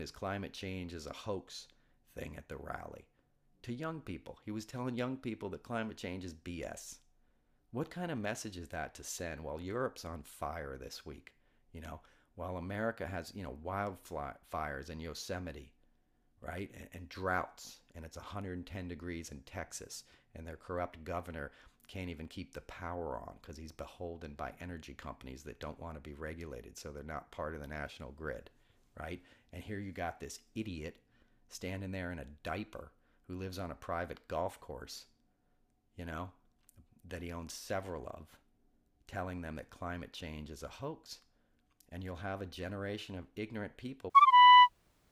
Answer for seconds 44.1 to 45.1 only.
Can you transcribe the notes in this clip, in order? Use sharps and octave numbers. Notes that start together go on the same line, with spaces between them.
C#6
D6
C6
B5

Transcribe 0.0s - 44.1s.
his climate change as a hoax thing at the rally to young people. He was telling young people that climate change is BS. What kind of message is that to send while Europe's on fire this week? You know, while America has, you know, wildfires in Yosemite, right? And, and, droughts, and it's 110 degrees in Texas, and their corrupt governor can't even keep the power on because he's beholden by energy companies that don't want to be regulated, so they're not part of the national grid, right? And here you got this idiot standing there in a diaper who lives on a private golf course, you know, that he owns several of, telling them that climate change is a hoax and you'll have a generation of ignorant people